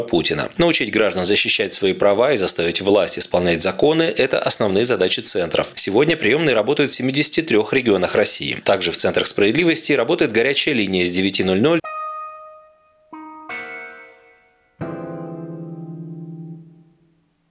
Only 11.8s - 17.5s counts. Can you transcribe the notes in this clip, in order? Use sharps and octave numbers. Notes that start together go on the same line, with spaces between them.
D#5
D#4
A#4 C5 E5 F#5
D3 E3 F3 G#3 C4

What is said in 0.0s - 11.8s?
Путина. Научить граждан защищать свои права и заставить власть исполнять законы– это основные задачи центров. Сегодня приемные работают в 73 регионах России. Также в Центрах справедливости работает горячая линия с 9.00